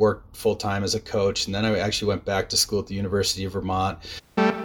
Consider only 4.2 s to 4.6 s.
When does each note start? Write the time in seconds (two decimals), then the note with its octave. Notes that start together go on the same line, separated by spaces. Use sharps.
4.37 G3 A3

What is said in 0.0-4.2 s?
worked full time as a coach. And then I actually went back to school at the University of Vermont.